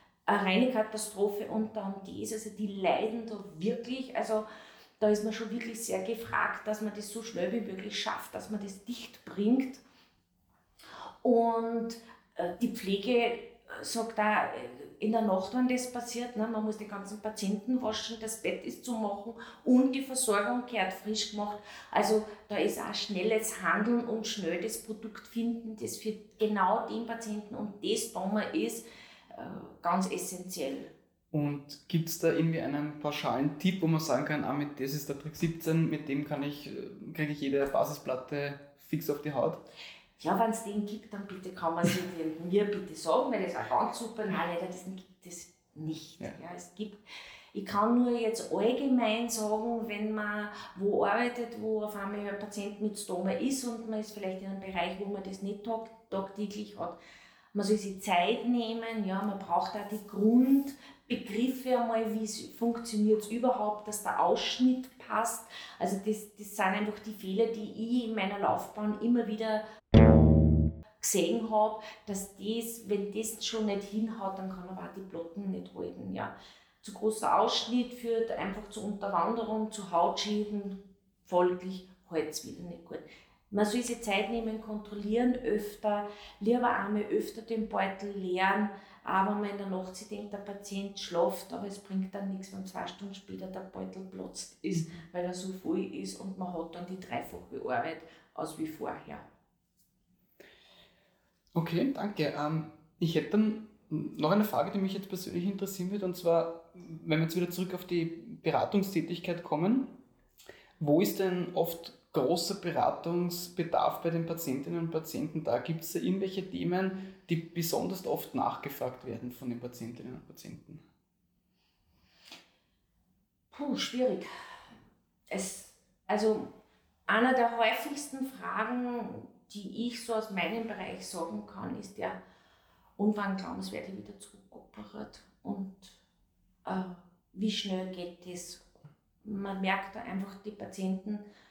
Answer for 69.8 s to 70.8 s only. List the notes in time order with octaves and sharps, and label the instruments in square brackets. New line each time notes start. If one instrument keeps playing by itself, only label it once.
[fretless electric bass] D#2 A2